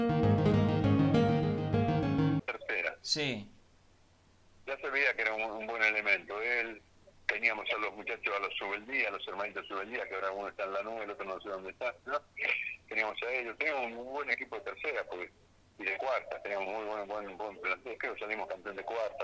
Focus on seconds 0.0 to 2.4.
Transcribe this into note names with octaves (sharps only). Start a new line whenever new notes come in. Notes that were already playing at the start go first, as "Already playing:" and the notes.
Already playing: A#3
D#3
G#2
D#3
G#3
G#2 A#3
D#3
G#2 C#4
D#3
G#2 A#3
D#3
G#2 G#3
D#3
G#2 A#3
D#3
G#2 C#4
D#3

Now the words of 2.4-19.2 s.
tercera. Sí. ya se veía que era un, un buen elemento. Él, teníamos a los muchachos, a los Subeldía, a los hermanitos Subeldía, que ahora uno está en la nube, el otro no sé dónde está, ¿no? Teníamos a ellos, teníamos un, un buen equipo de tercera porque, y de cuarta, teníamos muy buen, buen, buen plantel, creo que salimos campeón de cuarta,